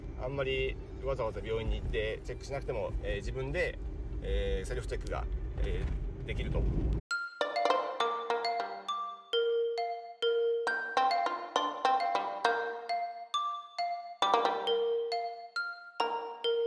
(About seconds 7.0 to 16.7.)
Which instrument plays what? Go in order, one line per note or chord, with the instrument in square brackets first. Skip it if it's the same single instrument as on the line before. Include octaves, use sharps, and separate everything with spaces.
[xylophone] F6
[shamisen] D5
[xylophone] F5
[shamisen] D5
C5
[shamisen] A#3 [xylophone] D6
[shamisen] A#3
[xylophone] F5
[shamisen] G3
[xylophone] D6
A#4
F5
A#4
[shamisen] A#3 [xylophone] G6
[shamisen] C4
[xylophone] F5
[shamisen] F4
[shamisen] D4 [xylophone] C6
[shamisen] C4
[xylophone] F5
[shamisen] G3
[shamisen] A#3 [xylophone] G6
[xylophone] F5
D6
F5
[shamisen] G3 [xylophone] D6
[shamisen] A#3
G3
[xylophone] A#4
F5
F6
[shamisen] A#3 [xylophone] A#5
[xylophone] A#4